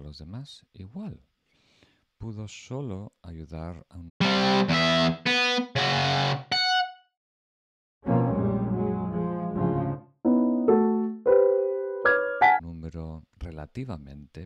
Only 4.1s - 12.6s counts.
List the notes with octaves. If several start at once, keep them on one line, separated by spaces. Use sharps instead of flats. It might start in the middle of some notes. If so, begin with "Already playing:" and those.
G3 C4
E2 E5
B3
C#3 F#4
F#5
B2 D#3 F3 A#3 C4 C#4
A#1 F#2 G3 G#3
F#3 G#3
F3 G#3
D2 G#2 C#3 F3
B3 C#4 D#4 E4
A3 F#4 A4
G4 B4 C5
B4 C#5 D6 F6 G#6
F#5 G#5 A5 B6